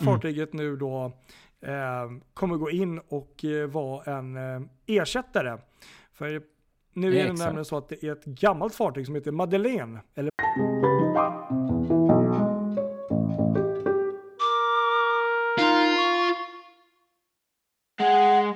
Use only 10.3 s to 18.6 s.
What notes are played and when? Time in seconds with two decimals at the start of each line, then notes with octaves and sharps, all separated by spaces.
10.39 A5 A#6
10.56 C3 G#3
10.82 C#3 G4 B4 B5 A6
10.99 F3 D#4
11.15 D#5 F5 G5 C6 D6 D#6
11.50 C3
11.69 E2
11.90 E3
12.09 B1
12.37 G#3
12.77 C#5
13.10 A1
13.38 A1
13.55 G4
13.86 G4
14.40 A#4 D6
15.59 D#4 F4
15.97 C#6
18.00 G#3 G#4 F#5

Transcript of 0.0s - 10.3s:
fartyget nu då eh, kommer gå in och eh, vara en eh, ersättare. För nu är det nämligen så att det är ett gammalt fartyg som heter Madeleine, eller